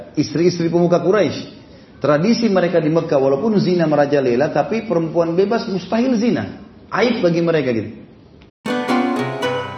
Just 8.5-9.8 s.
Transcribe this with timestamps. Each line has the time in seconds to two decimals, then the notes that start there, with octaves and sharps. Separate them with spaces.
8.66 A3 B3 D4
8.88 A#3 B3 C#4 F4 G5 C6
9.16 C3 G#4
9.42 G2 C3 B4 B5